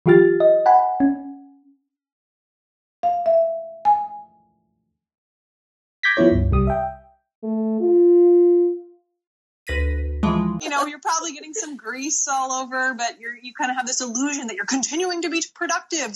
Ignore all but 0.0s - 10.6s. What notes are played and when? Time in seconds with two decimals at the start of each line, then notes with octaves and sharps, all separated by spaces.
0.06 E3 F#3 F4 G4 F6 A6
0.40 D#5
0.66 F#5 G#5 B5
1.00 C#4
3.03 F5
3.26 E5
3.85 G#5
6.03 D6 G6 G#6 A#6 B6
6.17 F3 B3 E4 C#5
6.32 C#2 G2
6.51 C2 G3 D#6
6.67 E5 G5
7.43 A3
7.80 F4
9.67 D2 B4 A#6 B6 D#7
10.23 E3 F3 G#3